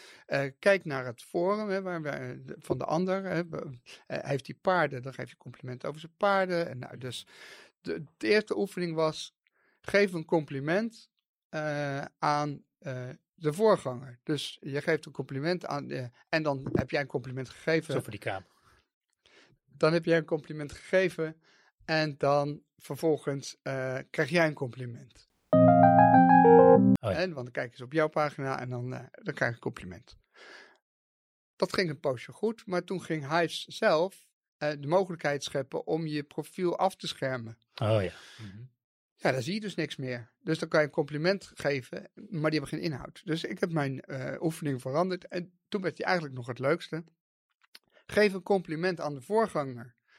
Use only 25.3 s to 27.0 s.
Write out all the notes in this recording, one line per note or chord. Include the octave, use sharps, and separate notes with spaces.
A#2 F3 C4 D#5
F5
G5
G#5
F3 C4 G5
G#5
A#4
C5
A#2 G3 C4